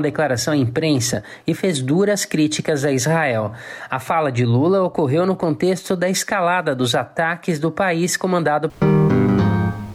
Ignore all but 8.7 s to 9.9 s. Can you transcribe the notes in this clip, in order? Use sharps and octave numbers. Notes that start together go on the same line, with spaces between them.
D#3 G3
G2 B2
G2
F2 G#2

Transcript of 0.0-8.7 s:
declaração à imprensa e fez duras críticas a Israel. A fala de Lula ocorreu no contexto da escalada dos ataques do país comandado